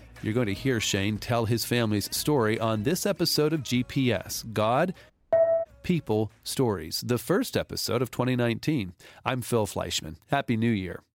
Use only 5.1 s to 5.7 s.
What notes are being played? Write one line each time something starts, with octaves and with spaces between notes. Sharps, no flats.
E5